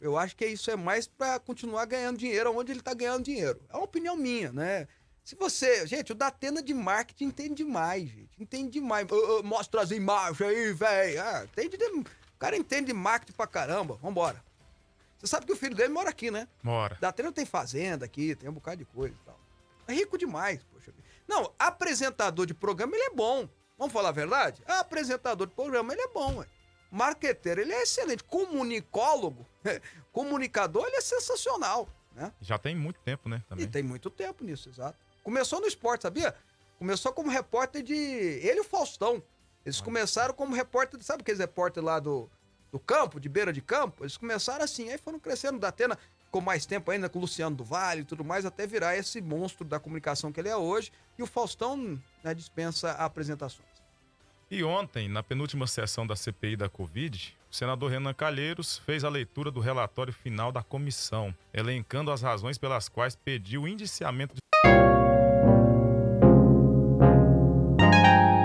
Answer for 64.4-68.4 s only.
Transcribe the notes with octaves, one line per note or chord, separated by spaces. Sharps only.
D#5
C2 A#2 G3 C#5 F5
C2 A#2 G3
C#2 C3 F3 G#3
C#2 C3 F3 G#3
G2 F3 G#3 A#5
G#5
G5 A#5